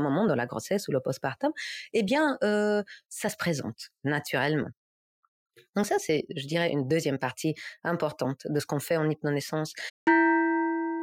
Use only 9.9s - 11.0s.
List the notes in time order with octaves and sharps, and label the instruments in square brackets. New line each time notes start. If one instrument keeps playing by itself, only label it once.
[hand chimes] E4 A#5 G6 B6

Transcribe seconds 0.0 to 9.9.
moments de la grossesse ou le postpartum, eh bien, euh, ça se présente naturellement. Donc ça, c'est, je dirais, une deuxième partie importante de ce qu'on fait en hypnonaissance.